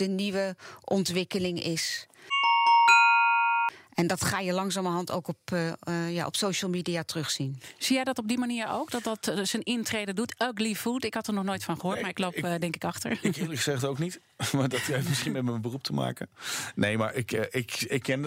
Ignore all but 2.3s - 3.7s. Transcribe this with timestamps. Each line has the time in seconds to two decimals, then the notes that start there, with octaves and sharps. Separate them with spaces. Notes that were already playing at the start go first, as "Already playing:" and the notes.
Already playing: C#6 C#7 F7
2.44 A#5
2.67 A#5
2.88 F6 D#7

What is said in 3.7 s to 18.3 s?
En dat ga je langzamerhand ook op, uh, uh, ja, op social media terugzien. Zie jij dat op die manier ook? Dat dat uh, zijn intrede doet? Ugly food? Ik had er nog nooit van gehoord, nee, maar ik loop ik, denk ik achter. Ik eerlijk gezegd ook niet. Maar dat heeft misschien met mijn beroep te maken. Nee, maar ik, ik, ik kende